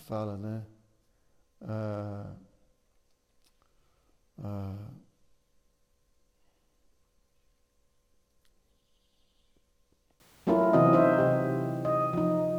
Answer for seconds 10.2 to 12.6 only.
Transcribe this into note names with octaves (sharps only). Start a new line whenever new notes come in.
F#3 A3 C#4 E4 F4 A#4
C3 E3 C4 F#4 D#5
D#4 C5 E5
C3 G4
D#5
F3 D#4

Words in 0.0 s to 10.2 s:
fala, né? Ah, ah,